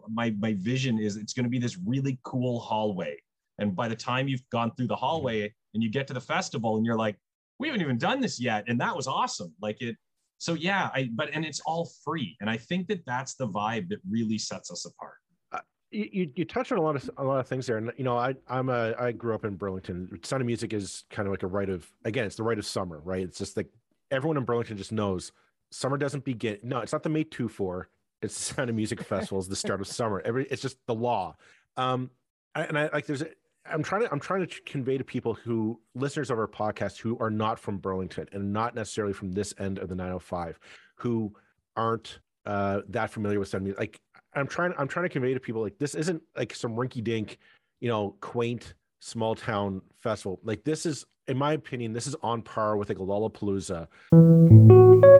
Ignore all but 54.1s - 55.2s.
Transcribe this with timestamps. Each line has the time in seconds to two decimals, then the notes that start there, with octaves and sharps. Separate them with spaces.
54.12 E3
54.51 A2
54.70 F#4
55.03 C#5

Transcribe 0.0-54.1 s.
my my vision is it's going to be this really cool hallway, and by the time you've gone through the hallway and you get to the festival, and you're like, we haven't even done this yet, and that was awesome. Like it so yeah i but and it's all free and i think that that's the vibe that really sets us apart uh, you, you touched on a lot of a lot of things there, and you know I I'm a I grew up in Burlington. Sound of Music is kind of like a rite of again, it's the rite of summer, right? It's just like everyone in Burlington just knows summer doesn't begin. No, it's not the May two four. It's Sound of Music Festival. It's the start of summer. Every it's just the law. Um, and I like there's I'm trying to I'm trying to convey to people who listeners of our podcast who are not from Burlington and not necessarily from this end of the 905, who aren't uh, that familiar with Sun Like I'm trying I'm trying to convey to people like this isn't like some rinky dink, you know, quaint small town festival. Like this is, in my opinion, this is on par with like a Lollapalooza.